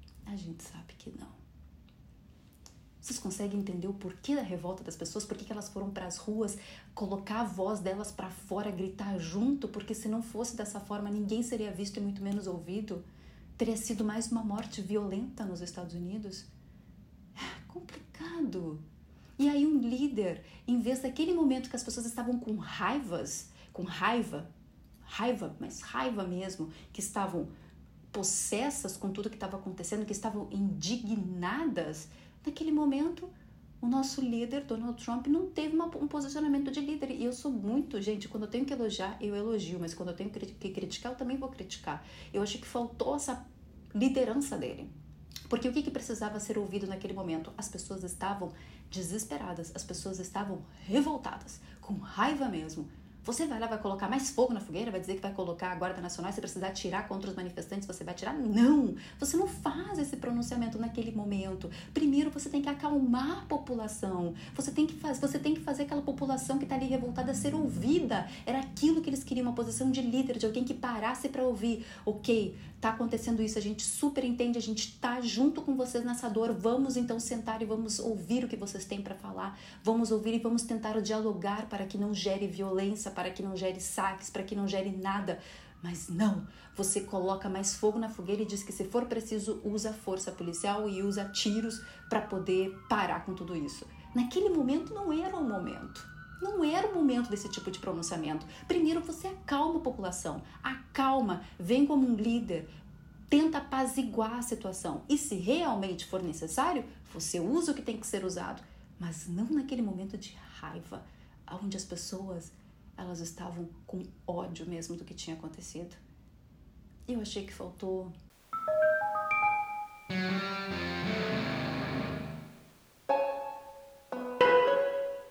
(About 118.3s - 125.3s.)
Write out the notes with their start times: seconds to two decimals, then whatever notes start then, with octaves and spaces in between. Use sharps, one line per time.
118.53 E6
118.68 D#5
118.82 G6
119.01 G#5
119.15 D#6
119.31 D7
119.42 G#5
120.10 F#3
120.29 G3
120.71 F2 F3
121.04 F#3 A3
121.31 D#2 C3
123.09 C#5 G#5 A5
124.12 B3
124.41 F4 G#4 B4
124.67 C#5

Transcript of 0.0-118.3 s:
A gente sabe que não. Vocês conseguem entender o porquê da revolta das pessoas? Por que elas foram para as ruas colocar a voz delas para fora, gritar junto? Porque se não fosse dessa forma, ninguém seria visto e muito menos ouvido teria sido mais uma morte violenta nos Estados Unidos? É complicado. E aí um líder, em vez daquele momento que as pessoas estavam com raivas, com raiva, raiva, mas raiva mesmo, que estavam possessas com tudo que estava acontecendo, que estavam indignadas, naquele momento o nosso líder, Donald Trump, não teve uma, um posicionamento de líder. E eu sou muito, gente, quando eu tenho que elogiar, eu elogio, mas quando eu tenho que criticar, eu também vou criticar. Eu acho que faltou essa liderança dele. Porque o que, que precisava ser ouvido naquele momento? As pessoas estavam desesperadas, as pessoas estavam revoltadas, com raiva mesmo, você vai lá, vai colocar mais fogo na fogueira, vai dizer que vai colocar a Guarda Nacional, se precisar atirar contra os manifestantes, você vai atirar? Não! Você não faz esse pronunciamento naquele momento. Primeiro você tem que acalmar a população. Você tem que, faz, você tem que fazer aquela população que está ali revoltada ser ouvida. Era aquilo que eles queriam, uma posição de líder, de alguém que parasse para ouvir. Ok, tá acontecendo isso, a gente super entende, a gente tá junto com vocês nessa dor. Vamos então sentar e vamos ouvir o que vocês têm para falar. Vamos ouvir e vamos tentar dialogar para que não gere violência para que não gere saques, para que não gere nada. Mas não, você coloca mais fogo na fogueira e diz que se for preciso, usa força policial e usa tiros para poder parar com tudo isso. Naquele momento não era o momento. Não era o momento desse tipo de pronunciamento. Primeiro você acalma a população, acalma, vem como um líder, tenta apaziguar a situação. E se realmente for necessário, você usa o que tem que ser usado, mas não naquele momento de raiva, onde as pessoas elas estavam com ódio mesmo do que tinha acontecido. Eu achei que faltou